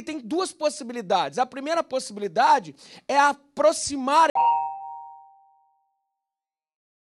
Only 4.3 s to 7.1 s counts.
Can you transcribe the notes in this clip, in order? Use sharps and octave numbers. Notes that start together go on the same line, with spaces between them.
G5 A#5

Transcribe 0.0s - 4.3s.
tem duas possibilidades. A primeira possibilidade é aproximar